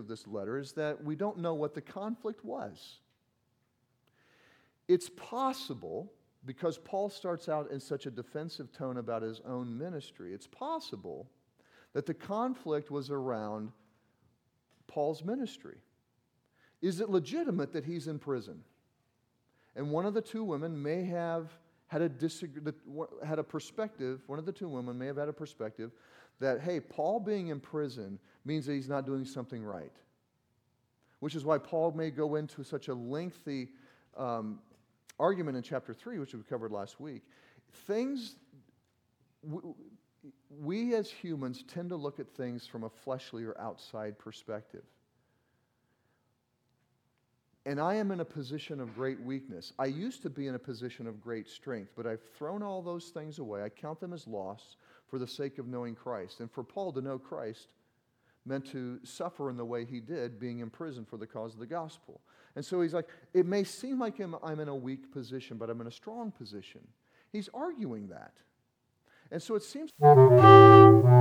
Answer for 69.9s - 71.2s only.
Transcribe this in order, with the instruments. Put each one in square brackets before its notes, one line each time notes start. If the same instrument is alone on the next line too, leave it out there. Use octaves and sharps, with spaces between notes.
[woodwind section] D3
C3
B2
[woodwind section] A2 [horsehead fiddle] G4
[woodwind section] B2